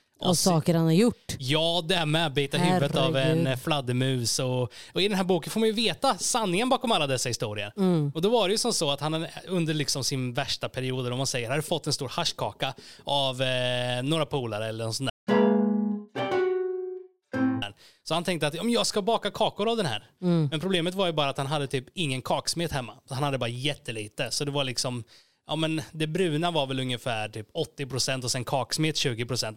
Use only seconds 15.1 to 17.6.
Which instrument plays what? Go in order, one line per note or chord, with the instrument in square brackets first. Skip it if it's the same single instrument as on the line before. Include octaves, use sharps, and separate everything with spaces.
[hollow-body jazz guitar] G#3 A#3 B4 E5 F5
G4 A4 D5 F#5 G5
F#4 G4 F#5
A2 C4 C5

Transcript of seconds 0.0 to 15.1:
och Ozzy- saker han har gjort. Ja, det är med bita huvudet av en Herregud. eh, fladdermus. Och, och i den här boken får man ju veta sanningen bakom alla dessa historier. Och då var det ju som så att han hade under liksom sin värsta period, om man säger, hade fått en stor haschkaka av eh, några polare eller något sånt